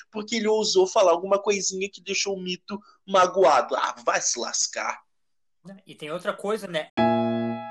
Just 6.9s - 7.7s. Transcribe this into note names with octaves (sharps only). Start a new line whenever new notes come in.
A#2 E5 G#5